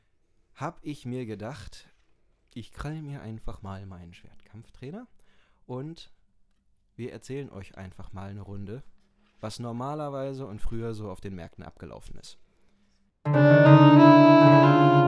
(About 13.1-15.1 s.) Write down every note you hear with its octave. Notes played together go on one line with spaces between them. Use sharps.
D3
C#3 D4
D#3
D3 D#4
E4
C#3
D3
C#3
F4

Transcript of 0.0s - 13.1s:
hab ich mir gedacht, ich krall mir einfach mal meinen Schwertkampftrainer und wir erzählen euch einfach mal eine Runde, was normalerweise und früher so auf den Märkten abgelaufen ist.